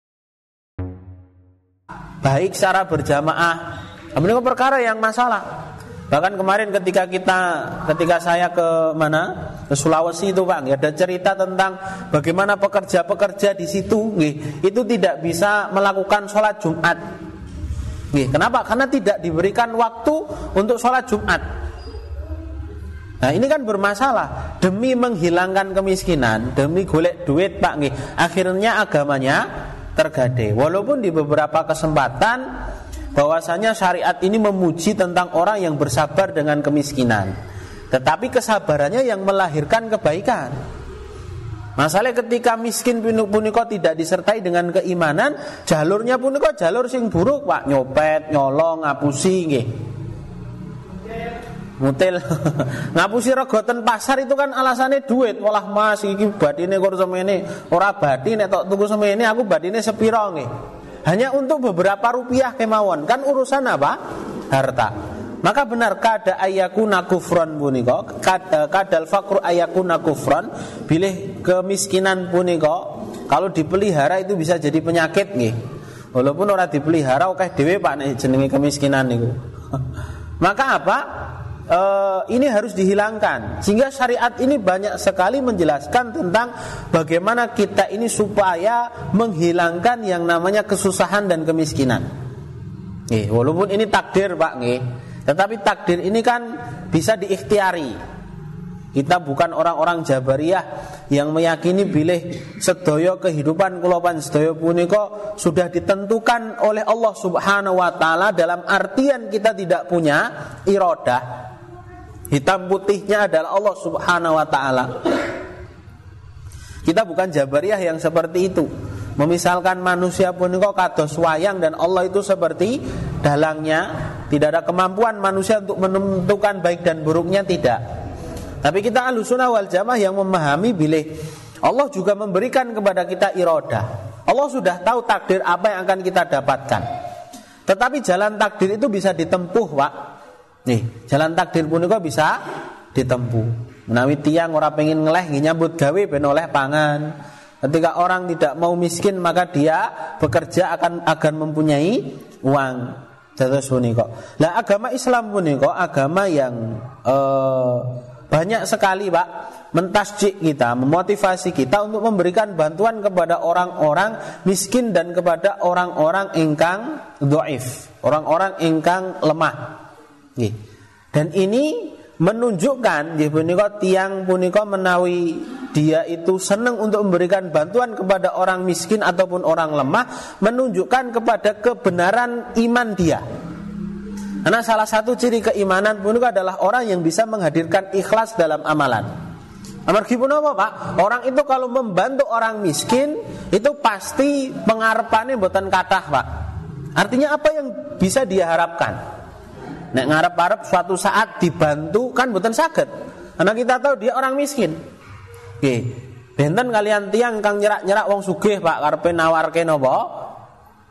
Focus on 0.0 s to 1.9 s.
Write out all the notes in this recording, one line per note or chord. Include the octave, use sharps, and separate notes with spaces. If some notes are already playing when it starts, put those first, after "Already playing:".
F#2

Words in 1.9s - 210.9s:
baik secara berjamaah. Ini perkara yang masalah? Bahkan kemarin ketika kita ketika saya ke mana? Ke Sulawesi itu pak ada cerita tentang bagaimana pekerja-pekerja di situ nih, itu tidak bisa melakukan sholat Jumat. Nih, kenapa? Karena tidak diberikan waktu untuk sholat Jumat. Nah ini kan bermasalah. Demi menghilangkan kemiskinan, demi golek duit pak nih. Akhirnya agamanya tergade. Walaupun di beberapa kesempatan bahwasanya syariat ini memuji tentang orang yang bersabar dengan kemiskinan. Tetapi kesabarannya yang melahirkan kebaikan. Masalah ketika miskin puniko tidak disertai dengan keimanan, jalurnya puniko jalur sing buruk pak, nyopet, nyolong, ngapusi, nggih mutil. Ngapusi regoten pasar itu kan alasannya duit. Malah mas iki badine kur semene. Ora badi nek tok tuku semene aku badine sepiro nggih hanya untuk beberapa rupiah kemauan. Kan urusan apa? Harta. Maka benar kada ayakuna kufron punika eh, kadal fakru ayakuna kufron bilih kemiskinan punika kalau dipelihara itu bisa jadi penyakit nggih walaupun orang dipelihara oke dewe Pak nih jenenge kemiskinan niku. Maka apa uh, ini harus dihilangkan sehingga syariat ini banyak sekali menjelaskan tentang bagaimana kita ini supaya menghilangkan yang namanya kesusahan dan kemiskinan. Nih, walaupun ini takdir Pak nih, tetapi takdir ini kan bisa diikhtiari. Kita bukan orang-orang Jabariyah yang meyakini bilih sedoyo kehidupan kulopan sedoyo punika sudah ditentukan oleh Allah Subhanahu wa taala dalam artian kita tidak punya irodah Hitam putihnya adalah Allah Subhanahu wa taala. Kita bukan jabariyah yang seperti itu. Memisalkan manusia pun kok kados wayang dan Allah itu seperti dalangnya, tidak ada kemampuan manusia untuk menentukan baik dan buruknya tidak. Tapi kita alusuna wal jamaah yang memahami bilih Allah juga memberikan kepada kita iroda. Allah sudah tahu takdir apa yang akan kita dapatkan. Tetapi jalan takdir itu bisa ditempuh, Pak. Nih, jalan takdir punika bisa ditempuh. Menawi tiang orang pengen ngeleh nyambut gawe ben oleh pangan. Ketika orang tidak mau miskin maka dia bekerja akan akan mempunyai uang. Jatuh punika. Lah agama Islam punika agama yang eh, banyak sekali Pak mentasjik kita, memotivasi kita untuk memberikan bantuan kepada orang-orang miskin dan kepada orang-orang ingkang doif, orang-orang ingkang lemah. Dan ini menunjukkan nggih punika tiang punika menawi dia itu senang untuk memberikan bantuan kepada orang miskin ataupun orang lemah menunjukkan kepada kebenaran iman dia. Karena salah satu ciri keimanan punika adalah orang yang bisa menghadirkan ikhlas dalam amalan. Pun apa Pak? Orang itu kalau membantu orang miskin itu pasti pengarepannya buatan kathah Pak. Artinya apa yang bisa dia harapkan? Nek ngarep-arep suatu saat dibantu kan bukan sakit. Karena kita tahu dia orang miskin. Oke. Benten kalian tiang kang nyerak-nyerak wong sugih Pak karepe nawarke napa?